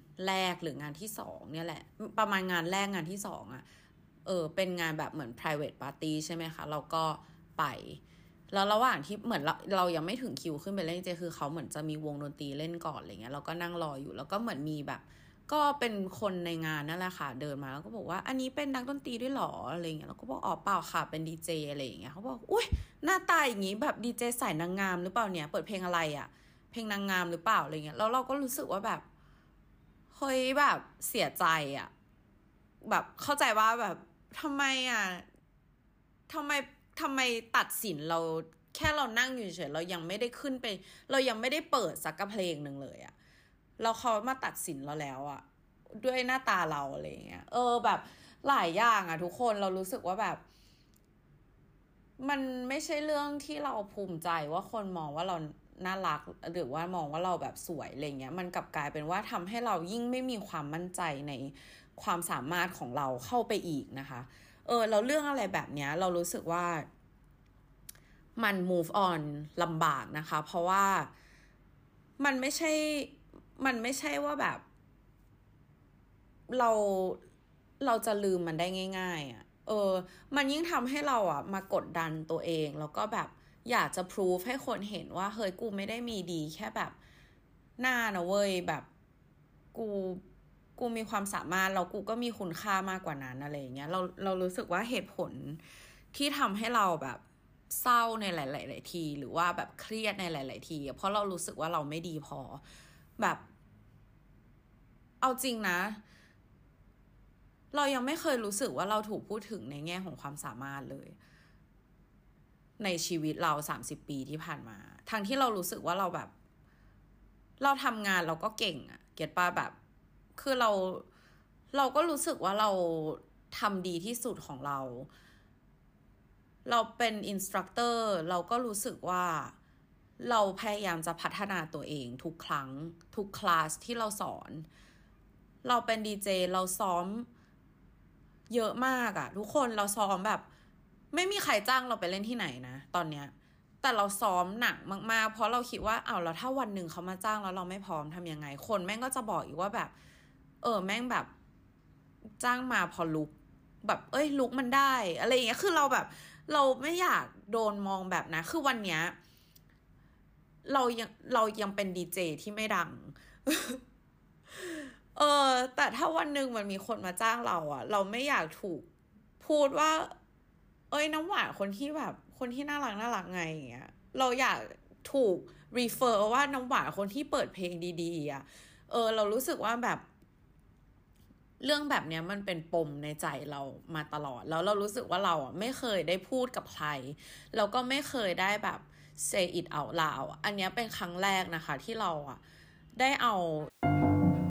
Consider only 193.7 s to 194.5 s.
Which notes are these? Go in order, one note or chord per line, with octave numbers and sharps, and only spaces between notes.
G1 F5
G1
F2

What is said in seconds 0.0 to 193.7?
แรกหรืองานที่สองเนี่ยแหละประมาณงานแรกงานที่สองอะ่ะ เออเป็นงานแบบเหมือน private party ใช่ไหมคะเราก็ ไปแล้วระหว่างที่เหมือนเราเรายังไม่ถึงคิวขึ้นไปเล่นเจคือเขาเหมือนจะมีวงดนตรีเล่นก่อนอะไรเงี้ยเราก็นั่งรออยู่แล้วก็เหมือนมีแบบก็เป็นคนในงานนั่นแหละค่ะ เดินมาแล้วก็บอกว่า อันนี้เป็นนักดนตรีด้วยหรออะไรเงี้ยเราก็บอกอ๋อเปล่าค่ะเป็นดีเจอะไรอย่างเงี้ยเขาบอกอุ้ยหน้าตาอย่างงี้แบบดีเจสายนางงามหรือเปล่าเนี่ยเปิดเพลงอะไรอะ่ะเพลงนางงามหรือเปล่าอะไรเงี้ยแล้วเราก็รู้สึกว่าแบบเฮ้ยแบบเสียใจอะแบบเข้าใจว่าแบบทำไมอะทำไมทำไมตัดสินเราแค่เรานั่งอยู่เฉยเรายังไม่ได้ขึ้นไปเรายังไม่ได้เปิดสักเพลงหนึ่งเลยอะเราเขามาตัดสินเราแล้วอะด้วยหน้าตาเราอะไรเงี้ย เออแบบหลายอย่างอะทุกคนเรารู้สึกว่าแบบมันไม่ใช่เรื่องที่เราภูมิใจว่าคนมองว่าเราน่ารักหรือว่ามองว่าเราแบบสวยอะไรเงี้ยมันกลับกลายเป็นว่าทำให้เรายิ่งไม่มีความมั่นใจในความสามารถของเราเข้าไปอีกนะคะเออเราเรื่องอะไรแบบเนี้ย เรารู้สึกว่า มัน move on ลำบากนะคะ เพราะว่ามันไม่ใช่มันไม่ใช่ว่าแบบเราเราจะลืมมันได้ง่าย ๆอะ่ะ เออมันยิ่งทำให้เราอะ มากดดันตัวเอง แล้วก็แบบอยากจะพิสูจให้คนเห็นว่า เฮ้ยกูไม่ได้มีดีแค่แบบหน้านะเว้ยแบบกูกูมีความสามารถแล้วกูก็มีคุณค่ามากกว่านั้นอะไรเงี้ยเราเรารู้สึกว่าเหตุผลที่ทำให้เราแบบเศร้าในหลาย ๆ ที หรือว่าแบบเครียดในหลาย ๆ ที เพราะเรารู้สึกว่าเราไม่ดีพอแบบเอาจริงนะเรายังไม่เคยรู้สึกว่าเราถูกพูดถึงในแง่ของความสามารถเลยในชีวิตเราสามสิบปีที่ผ่านมาทั้งที่เรารู้สึกว่าเราแบบ เราทำงานเราก็เก่งอะ get ป้ะแบบ คือเราเราก็รู้สึกว่าเราทำดีที่สุดของเรา เราเป็น instructor เราก็รู้สึกว่า เราพยายามจะพัฒนาตัวเองทุกครั้งทุกคลาสที่เราสอนเราเป็นดีเจเราซ้อมเยอะมากอะทุกคนเราซ้อมแบบไม่มีใครจ้างเราไปเล่นที่ไหนนะ ตอนเนี้ยแต่เราซ้อมหนักมากๆ เพราะเราคิดว่าเอาแล้วถ้าวันหนึ่งเขามาจ้างแล้วเราไม่พร้อมทำยังไง คนแม่งก็จะบอกอีกว่าแบบเออแม่งแบบจ้างมาพอลุกแบบ เอ้ย ลุกมันได้ อะไรอย่างเงี้ยคือเราแบบเราไม่อยากโดนมองแบบนะ คือวันเนี้ยเรายังเรายังเป็นดีเจที่ไม่ดังเออ แต่ถ้าวันหนึ่งมันมีคนมาจ้างเราอะเราไม่อยากถูกพูดว่าเอ้ยน้ำหวานคนที่แบบ คนที่น่ารักน่ารักไงอย่างเงี้ยเราอยากถูกรีเฟอร์ว่าน้ำหวานคนที่เปิดเพลงดีๆอะเออ เรารู้สึกว่าแบบเรื่องแบบเนี้ยมันเป็นปมในใจเรามาตลอด แล้วเรารู้สึกว่าเราอะไม่เคยได้พูดกับใครแล้วก็ไม่เคยได้แบบ say it out loud อันนี้เป็นครั้งแรกนะคะ ที่เราอะ ได้เอา